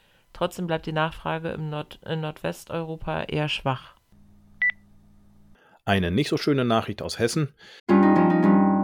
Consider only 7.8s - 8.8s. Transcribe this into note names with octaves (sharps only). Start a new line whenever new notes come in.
G2 C#4 F4
D#4
F3 C#4
D#4
G2 C#4